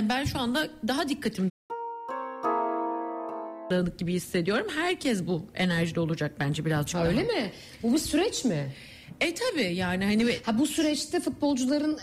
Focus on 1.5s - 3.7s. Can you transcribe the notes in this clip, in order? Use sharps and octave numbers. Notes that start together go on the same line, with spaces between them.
A#4
C4 C#5
A#3 E4 G#4 A4
A3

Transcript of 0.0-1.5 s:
yani ben şu anda daha dikkatim